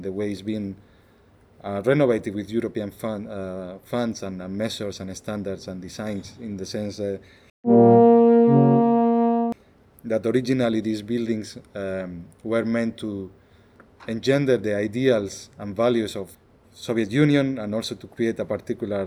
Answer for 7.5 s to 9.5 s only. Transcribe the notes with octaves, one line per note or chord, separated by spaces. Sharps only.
A#2 G3 A#3
C#3 F#3